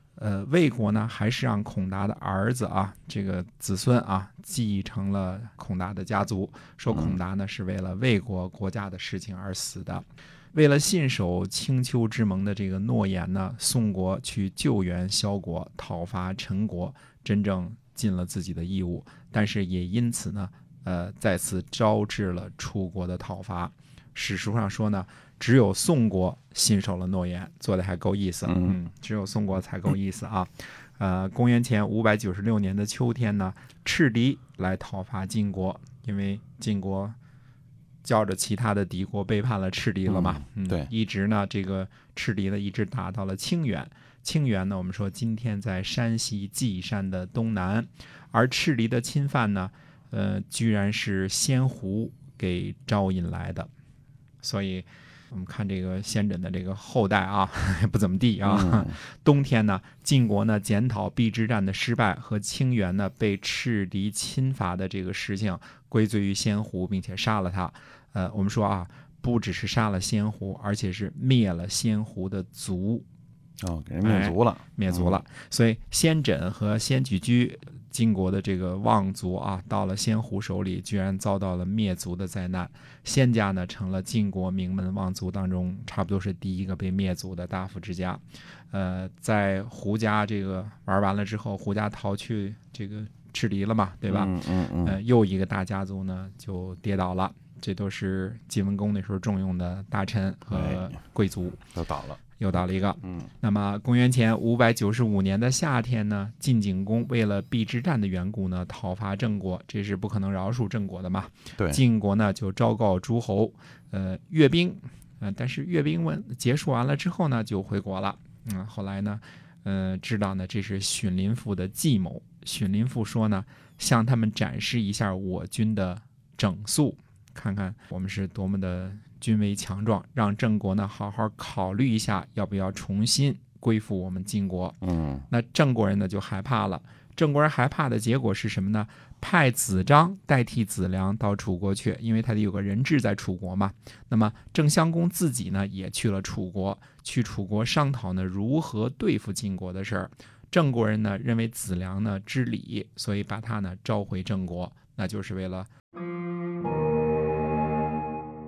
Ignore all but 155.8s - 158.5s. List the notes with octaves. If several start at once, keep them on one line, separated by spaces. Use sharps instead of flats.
F3 D6 D#6 G#6
D#2 B2 A#4 G#5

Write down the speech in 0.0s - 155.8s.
呃，魏国呢，还是让孔达的儿子啊，这个子孙啊，继承了孔达的家族。说孔达呢，是为了魏国国家的事情而死的。为了信守青丘之盟的这个诺言呢，宋国去救援萧国，讨伐陈国，真正尽了自己的义务。但是也因此呢，呃，再次招致了楚国的讨伐。史书上说呢。只有宋国信守了诺言，做的还够意思。嗯，只有宋国才够意思啊。呃，公元前五百九十六年的秋天呢，赤狄来讨伐晋国，因为晋国叫着其他的敌国背叛了赤狄了嘛。嗯，对，一直呢，这个赤狄呢一直打到了清远。清远呢，我们说今天在山西稷山的东南，而赤狄的侵犯呢，呃，居然是仙狐给招引来的，所以。我们看这个先轸的这个后代啊，不怎么地啊。冬天呢，晋国呢检讨邲之战的失败和清源呢被赤敌侵伐的这个事情，归罪于先胡，并且杀了他。呃，我们说啊，不只是杀了先胡，而且是灭了先胡的族，哦，给人灭族了，灭族了。所以先轸和先举居晋国的这个望族啊，到了先胡手里，居然遭到了灭族的灾难。先家呢，成了晋国名门望族当中差不多是第一个被灭族的大夫之家。呃，在胡家这个玩完了之后，胡家逃去这个赤离了嘛，对吧？嗯嗯嗯，呃，又一个大家族呢就跌倒了。这都是晋文公那时候重用的大臣和贵族，都倒了。又到了一个。嗯，那么公元前五百九十五年的夏天呢，晋景公为了避之战的缘故呢，讨伐郑国，这是不可能饶恕郑国的嘛。对，晋国呢就昭告诸侯，呃，阅兵。呃，但是阅兵完结束完了之后呢，就回国了。嗯，后来呢，呃，知道呢这是荀林父的计谋。荀林父说呢，向他们展示一下我军的整肃，看看我们是多么的。军威强壮，让郑国呢好好考虑一下，要不要重新归附我们晋国。嗯，那郑国人呢就害怕了。郑国人害怕的结果是什么呢？派子张代替子良到楚国去，因为他得有个人质在楚国嘛。那么郑襄公自己呢也去了楚国，去楚国商讨呢如何对付晋国的事儿。郑国人呢认为子良呢知礼，所以把他呢召回郑国，那就是为了